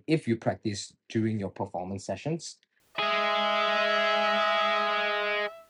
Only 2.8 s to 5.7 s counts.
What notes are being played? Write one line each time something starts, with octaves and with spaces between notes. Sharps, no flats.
G#3 G#4 E5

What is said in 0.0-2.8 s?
if you practice during your performance sessions,